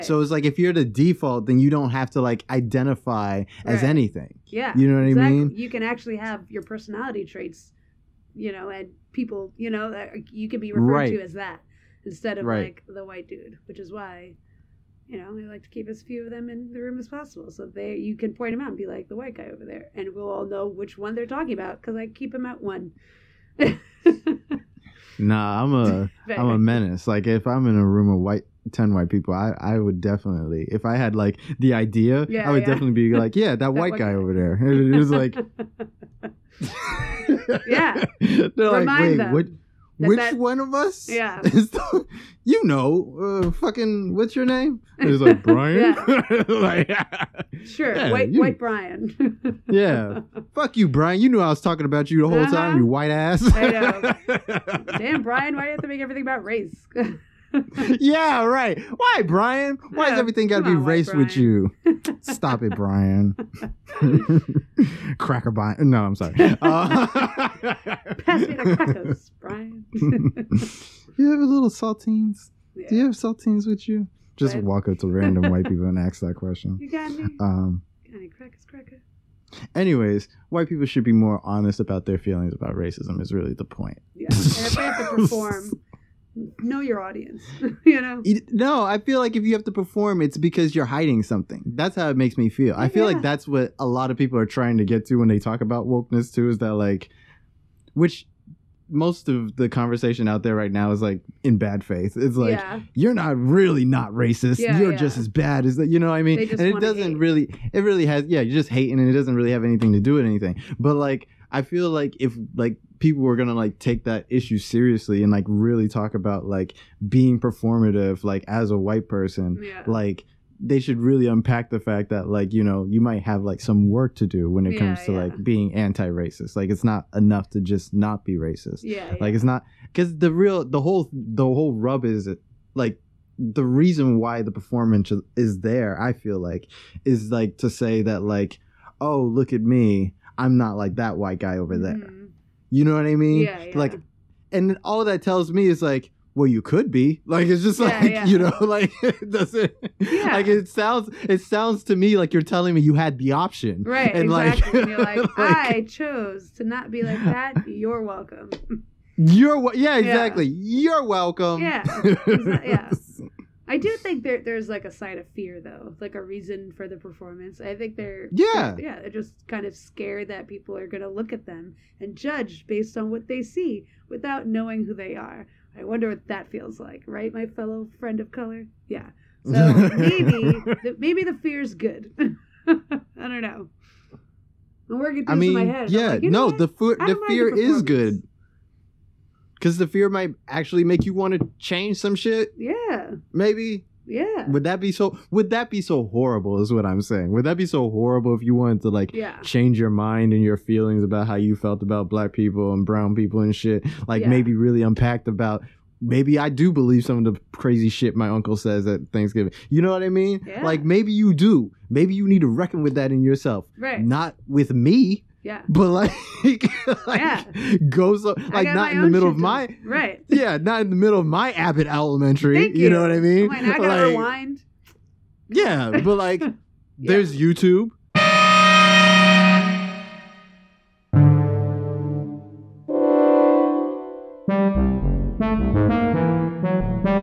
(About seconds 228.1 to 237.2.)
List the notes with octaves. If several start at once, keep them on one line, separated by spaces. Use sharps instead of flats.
F#3 D5 D#5
G#2 D3
D4 E4 F#4 B4 C5
G3
C2
F#1
A3
C2
G#2
A#3
E3
F#3
D1
G3